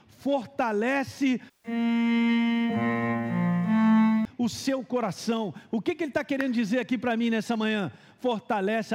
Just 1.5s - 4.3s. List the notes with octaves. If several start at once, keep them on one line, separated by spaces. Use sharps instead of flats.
A#3
A#2
F3
A3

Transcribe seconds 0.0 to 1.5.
fortalece